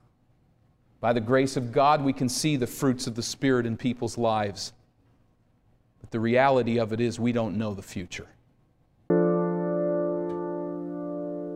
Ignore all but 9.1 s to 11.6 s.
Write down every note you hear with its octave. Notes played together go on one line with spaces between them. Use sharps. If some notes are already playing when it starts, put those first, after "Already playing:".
Already playing: F3 D4 A4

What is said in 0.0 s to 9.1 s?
By the grace of God, we can see the fruits of the Spirit in people's lives. But the reality of it is, we don't know the future.